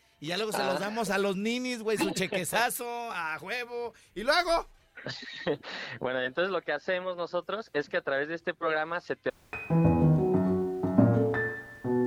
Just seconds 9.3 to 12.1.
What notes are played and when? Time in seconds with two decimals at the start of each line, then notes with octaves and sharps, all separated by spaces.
9.53 D#7
9.70 E3
9.84 E2
10.02 D#3
10.18 F#3
10.34 F#2
10.46 F#4
10.83 F#2
10.98 A#2
11.14 A4
11.34 A6
11.84 B2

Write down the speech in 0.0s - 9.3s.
Y ya luego se los Ah. damos a los ninis, güey, su chequezazo, a huevo. Y luego, Bueno, entonces lo que hacemos nosotros es que a través de este programa se te